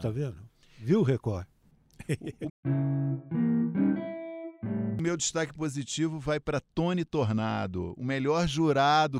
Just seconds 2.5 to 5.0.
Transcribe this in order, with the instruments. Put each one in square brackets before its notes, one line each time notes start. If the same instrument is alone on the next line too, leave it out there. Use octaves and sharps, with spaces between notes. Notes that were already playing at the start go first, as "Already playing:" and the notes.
[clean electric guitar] C#3 E4
E3 A#3
G3 C#4 D#4
E4
A2 G3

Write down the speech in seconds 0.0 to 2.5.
tá vendo? Viu, Record? O,